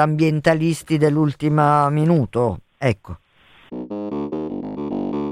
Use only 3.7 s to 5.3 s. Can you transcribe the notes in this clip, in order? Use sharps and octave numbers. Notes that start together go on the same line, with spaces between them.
B1
G#2
D2
D#2
G1
G#1
D2
G1
D2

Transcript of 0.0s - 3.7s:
ambientalisti dell'ultimo minuto. Ecco.